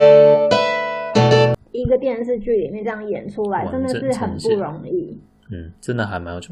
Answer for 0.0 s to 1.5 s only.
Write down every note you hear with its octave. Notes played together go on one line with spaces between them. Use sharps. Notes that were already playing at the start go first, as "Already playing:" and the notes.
Already playing: D2 D3 A3 A4 D5
B4 E5
E2 B2 A3 A4 D5
A4 D5